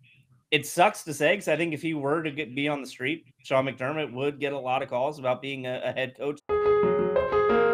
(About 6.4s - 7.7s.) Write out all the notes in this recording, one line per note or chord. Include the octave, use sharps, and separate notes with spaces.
G#4
G#4
F#3
F#3
C5
G#4
A#3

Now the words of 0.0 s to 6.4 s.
It sucks to say because I think if he were to get be on the street, Sean McDermott would get a lot of calls about being a, a head coach